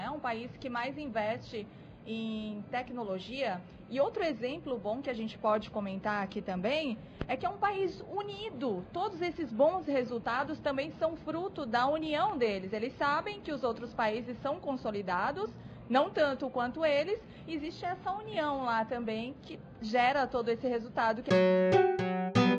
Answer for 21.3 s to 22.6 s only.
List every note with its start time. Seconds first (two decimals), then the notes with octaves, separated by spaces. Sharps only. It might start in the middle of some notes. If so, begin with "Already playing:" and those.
21.31 F#3
21.72 F#4 G4
21.99 F#3
22.35 F#3 G3 B3